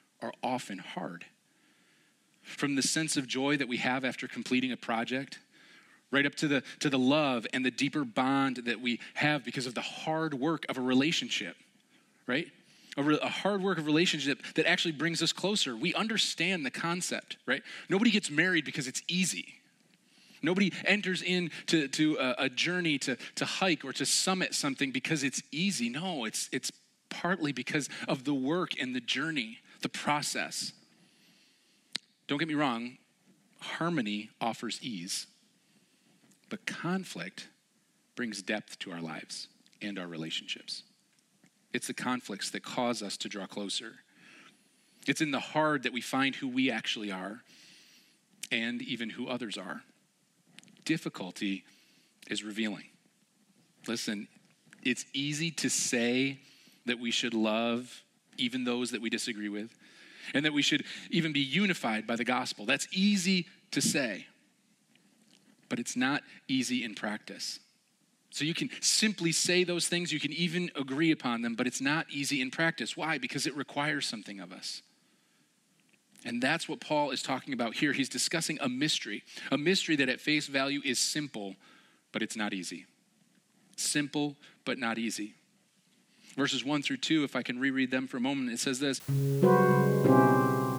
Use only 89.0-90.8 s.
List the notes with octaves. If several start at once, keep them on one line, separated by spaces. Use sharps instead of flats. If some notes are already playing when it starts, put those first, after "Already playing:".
C#3
F#3 G3 F#4 B4 C5
C#3 G3 G#3
B2 C4 C#4 E4 G4 C5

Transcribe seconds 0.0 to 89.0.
are often hard. From the sense of joy that we have after completing a project right up to the, to the love and the deeper bond that we have because of the hard work of a relationship, right? A, re- a, hard work of relationship that actually brings us closer. We understand the concept, right? Nobody gets married because it's easy. Nobody enters into to a, a journey to, to hike or to summit something because it's easy. No, it's, it's partly because of the work and the journey, the process. Don't get me wrong, harmony offers ease, but conflict brings depth to our lives and our relationships. It's the conflicts that cause us to draw closer. It's in the hard that we find who we actually are and even who others are. Difficulty is revealing. Listen, it's easy to say that we should love even those that we disagree with and that we should even be unified by the gospel. That's easy to say, but it's not easy in practice. So you can simply say those things, you can even agree upon them, but it's not easy in practice. Why? Because it requires something of us. And that's what Paul is talking about here. He's discussing a mystery, a mystery that at face value is simple, but it's not easy. Simple, but not easy verses 1 through 2, if I can reread them for a moment, it says this